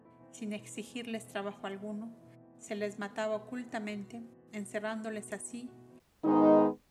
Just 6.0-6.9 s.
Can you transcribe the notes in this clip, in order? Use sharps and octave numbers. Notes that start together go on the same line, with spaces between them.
G#2 D#3 G#3 B3 D#4